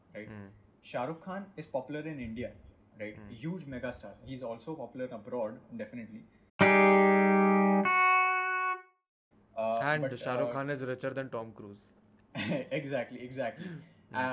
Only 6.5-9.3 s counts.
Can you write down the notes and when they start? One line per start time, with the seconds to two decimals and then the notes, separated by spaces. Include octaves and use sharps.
6.61 G3 D#4 G4 G#4
7.85 F#4